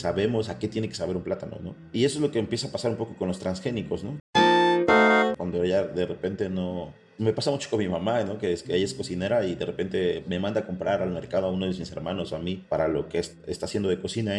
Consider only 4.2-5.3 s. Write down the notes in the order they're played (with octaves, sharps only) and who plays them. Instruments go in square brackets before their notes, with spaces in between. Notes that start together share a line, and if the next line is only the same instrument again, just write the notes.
[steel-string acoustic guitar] F3 A#3 D#4 [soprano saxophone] A5
[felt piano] A3 [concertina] D#4 F5 [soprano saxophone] F#4 [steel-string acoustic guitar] C5
[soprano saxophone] F#4